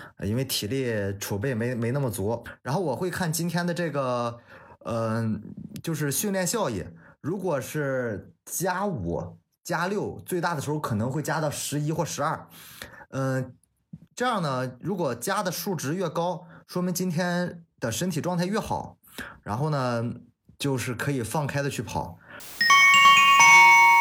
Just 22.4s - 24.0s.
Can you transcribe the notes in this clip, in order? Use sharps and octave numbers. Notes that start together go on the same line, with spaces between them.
A#6
C#6 C#7
F7
C#6
D#7
A#5 C#7